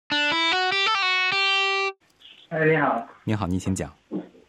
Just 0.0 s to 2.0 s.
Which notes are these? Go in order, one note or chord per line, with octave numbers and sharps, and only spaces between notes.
D4
E4
F#4
G4
A4
G4
F#4
G4